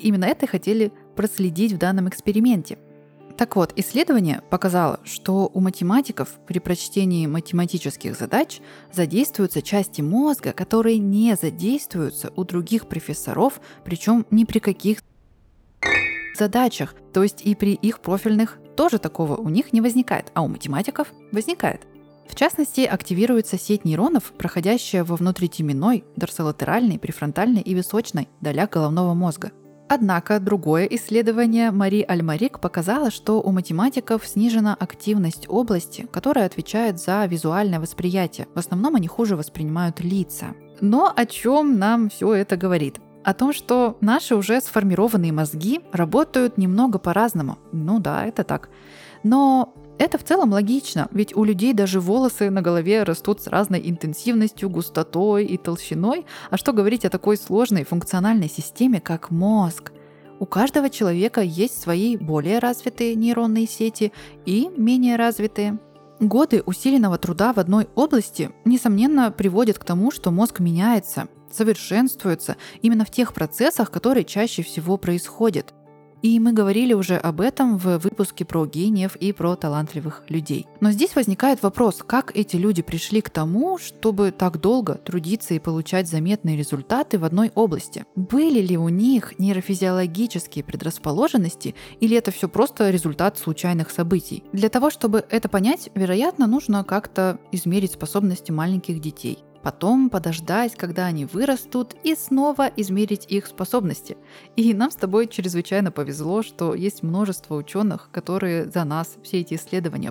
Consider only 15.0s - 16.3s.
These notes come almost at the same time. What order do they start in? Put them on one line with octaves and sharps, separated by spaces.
C7 A#6 A6 C#7 D#7